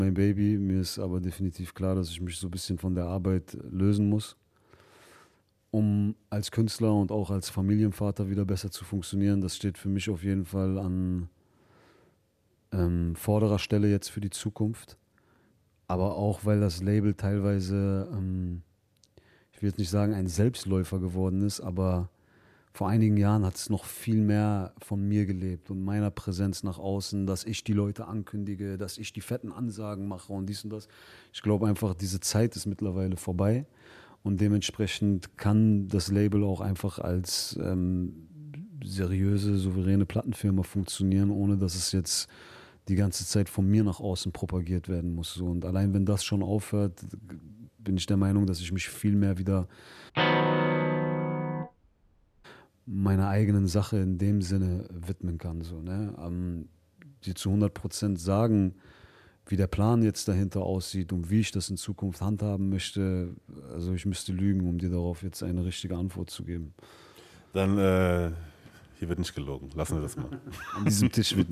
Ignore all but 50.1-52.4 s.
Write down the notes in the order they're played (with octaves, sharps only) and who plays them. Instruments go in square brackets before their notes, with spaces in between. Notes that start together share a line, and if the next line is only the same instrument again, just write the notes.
[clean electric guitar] D#3 F3 F#3 B3